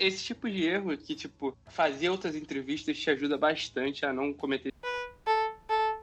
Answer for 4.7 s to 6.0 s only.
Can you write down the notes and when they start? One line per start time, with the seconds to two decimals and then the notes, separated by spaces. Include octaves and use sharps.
4.84 B4
5.27 A4
5.70 A4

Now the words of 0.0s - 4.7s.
Esse tipo de erro que, tipo, fazer outras entrevistas te ajuda bastante a não cometer